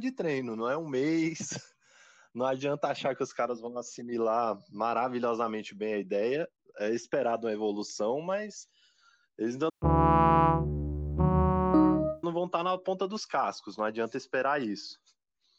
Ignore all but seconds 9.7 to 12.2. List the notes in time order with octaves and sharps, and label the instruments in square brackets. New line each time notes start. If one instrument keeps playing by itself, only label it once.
[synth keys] D2 [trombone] E3
[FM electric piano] D#2 [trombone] F#3
[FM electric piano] D#4 D#5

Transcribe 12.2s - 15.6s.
não vão estar na ponta dos cascos, não adianta esperar isso.